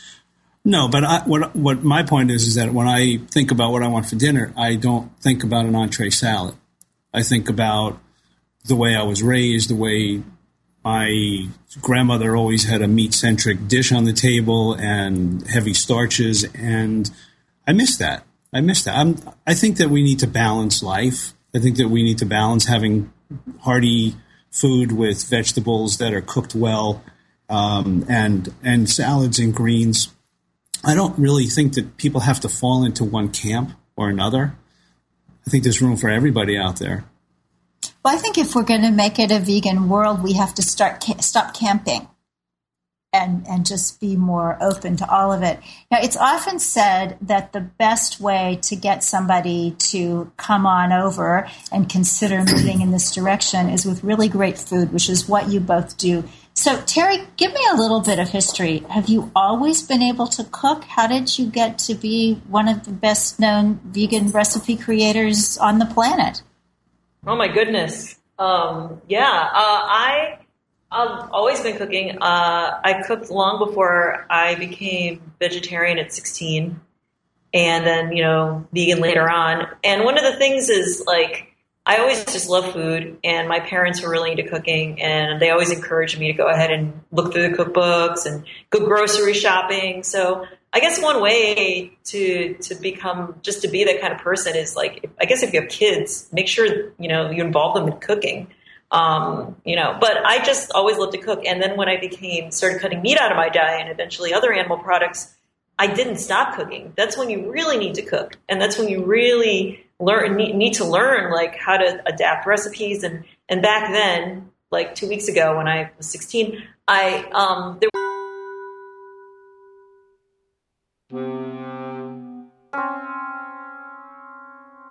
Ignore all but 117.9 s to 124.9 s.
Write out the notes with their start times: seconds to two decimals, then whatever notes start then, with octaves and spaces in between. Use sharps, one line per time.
117.94 G4 B5 F#6
121.12 C3 B3
122.73 C4 C#4